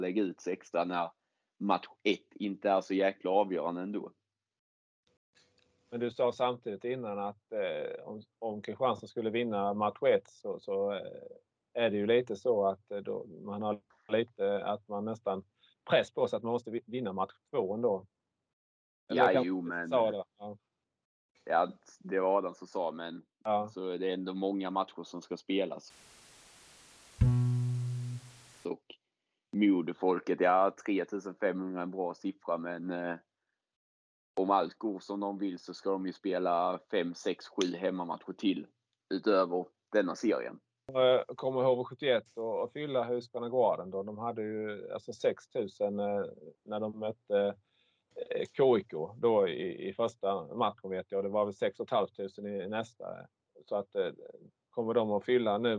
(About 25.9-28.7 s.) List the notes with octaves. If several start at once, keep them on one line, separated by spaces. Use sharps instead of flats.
B2